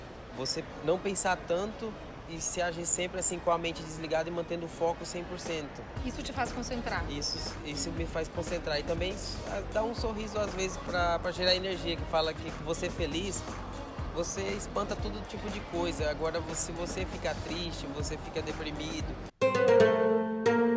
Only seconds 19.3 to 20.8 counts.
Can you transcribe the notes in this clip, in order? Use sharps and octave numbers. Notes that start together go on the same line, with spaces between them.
C4
B3
A#3
A3
A#3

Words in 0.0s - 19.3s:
Você não pensar tanto e se agir sempre assim com a mente desligada e mantendo o foco 100%. Isso te faz concentrar? Isso, isso me faz concentrar. E também dá um sorriso às vezes para gerar energia, que fala que você é feliz, você espanta todo tipo de coisa. Agora, se você fica triste, você fica deprimido,